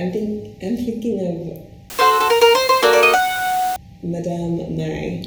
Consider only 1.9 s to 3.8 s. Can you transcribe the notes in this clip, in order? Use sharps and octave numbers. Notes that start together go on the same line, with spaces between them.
C4 F#4 A4 C5
A4
A#4
A#4
C5
C5
A#3 F#4 A4 D5
D5
D#5
F#5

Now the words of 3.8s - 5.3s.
Madame Mai.